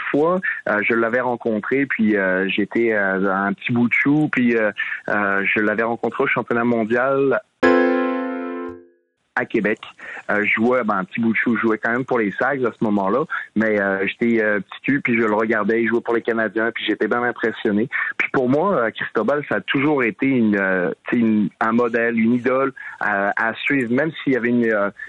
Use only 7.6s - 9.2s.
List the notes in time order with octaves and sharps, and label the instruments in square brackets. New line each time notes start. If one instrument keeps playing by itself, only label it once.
[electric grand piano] C4 F4 A4 B4 G#6